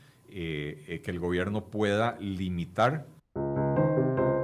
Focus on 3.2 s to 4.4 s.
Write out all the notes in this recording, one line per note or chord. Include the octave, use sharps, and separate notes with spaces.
C#2
C#2
D#3 C5
C3
C#2 C5